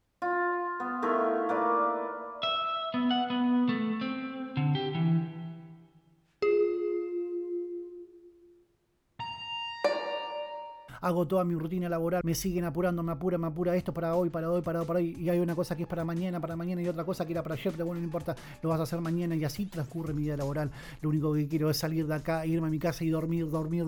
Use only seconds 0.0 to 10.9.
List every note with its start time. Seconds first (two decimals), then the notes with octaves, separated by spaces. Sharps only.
0.22 F4
0.80 B3
1.02 D#3 A3 E4 A#4
1.49 A#3 B4 D5
2.43 E5
2.94 B3
3.11 F#5
3.30 B3
3.69 A3
4.01 C4
4.57 D3
4.75 G4
4.95 E3
6.42 F4 G#4
9.20 A#5
9.84 D5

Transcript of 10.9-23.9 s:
Hago toda mi rutina laboral, me siguen apurando, me apura, me apura esto para hoy, para hoy, para hoy, para hoy. Y hay una cosa que es para mañana, para mañana y otra cosa que era para ayer, pero bueno, no importa, lo vas a hacer mañana y así transcurre mi vida laboral. Lo único que quiero es salir de acá, irme a mi casa y dormir, dormir,